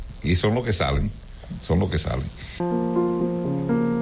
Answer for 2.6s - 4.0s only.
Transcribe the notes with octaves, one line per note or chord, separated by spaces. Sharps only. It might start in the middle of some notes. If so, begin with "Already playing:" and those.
Already playing: F3
A#3
F4
F3
C#3
A#3